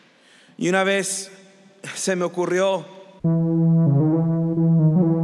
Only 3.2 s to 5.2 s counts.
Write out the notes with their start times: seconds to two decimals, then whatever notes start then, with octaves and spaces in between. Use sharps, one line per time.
3.24 E3
3.87 C#3
4.00 D#3
4.13 E3
4.57 E3
4.79 D#3
4.96 F#3
5.02 E3